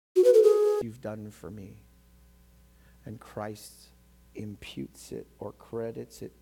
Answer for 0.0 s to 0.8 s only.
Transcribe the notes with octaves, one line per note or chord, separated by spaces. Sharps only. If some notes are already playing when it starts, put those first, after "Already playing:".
F#4
B4
A4
G#4